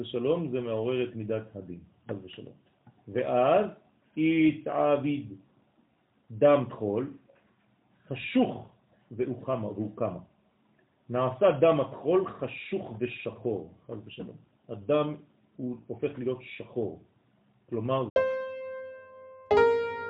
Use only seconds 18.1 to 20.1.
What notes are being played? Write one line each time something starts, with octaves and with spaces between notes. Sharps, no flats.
C5
G#4
A#4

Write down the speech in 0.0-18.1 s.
ושלום, זה מעורר את מידת הדין, חז ושלום. ואז התעביד דם תחול, חשוך והוקמה, והוקמה. נעשה דם הכחול חשוך ושחור, חז ושלום. הדם הוא הופך להיות שחור, כלומר